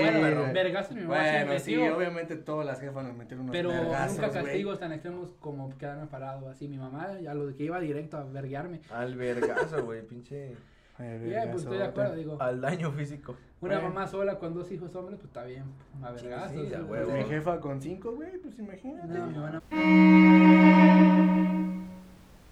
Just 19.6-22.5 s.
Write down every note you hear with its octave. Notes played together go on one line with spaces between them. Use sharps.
F#3 D#4